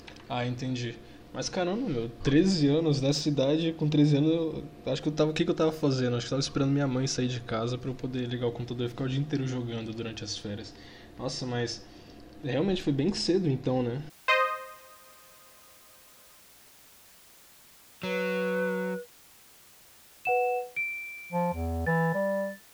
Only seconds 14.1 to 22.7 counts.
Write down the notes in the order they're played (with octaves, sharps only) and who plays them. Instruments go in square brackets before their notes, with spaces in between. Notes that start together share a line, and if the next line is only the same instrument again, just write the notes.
[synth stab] C5 D#5 D#6
[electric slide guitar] F#3 [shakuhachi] B4
[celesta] B4 F#5 E7
D7
[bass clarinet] F3
E2
[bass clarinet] E3 [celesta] A6
[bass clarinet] G3